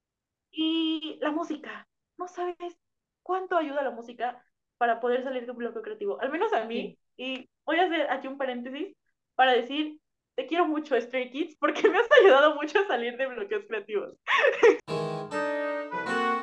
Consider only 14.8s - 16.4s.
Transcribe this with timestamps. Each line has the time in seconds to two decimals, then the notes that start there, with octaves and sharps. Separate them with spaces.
14.88 D#3 E3 G#3
15.31 D4 D#4 A4
15.92 C2 F3 B4
16.06 A#3 C4 F#4 A4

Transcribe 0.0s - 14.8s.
y la música, no sabes cuánto ayuda la música para poder salir de un bloqueo creativo, al menos a Sí. mí, y voy a hacer aquí un paréntesis para decir, te quiero mucho Stray Kids porque me has ayudado mucho a salir de bloqueos creativos.